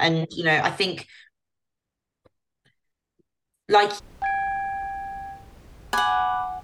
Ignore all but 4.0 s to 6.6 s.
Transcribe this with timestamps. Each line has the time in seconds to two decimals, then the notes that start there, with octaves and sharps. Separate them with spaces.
4.22 G5 G#6 D7
5.93 F#5 G#5 B5 D6 F#6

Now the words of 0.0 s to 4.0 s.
And, you know, I think, like